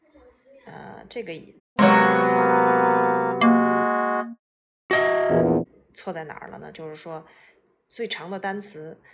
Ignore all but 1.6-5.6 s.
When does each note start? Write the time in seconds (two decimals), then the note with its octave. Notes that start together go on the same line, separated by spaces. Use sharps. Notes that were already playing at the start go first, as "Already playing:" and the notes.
1.79 C3 F#3 G#3 A#3 B3 C#6
2.37 A#3
3.41 G#3 A#3 F#4
4.91 F#4 D#5 E5
5.29 A#1 E2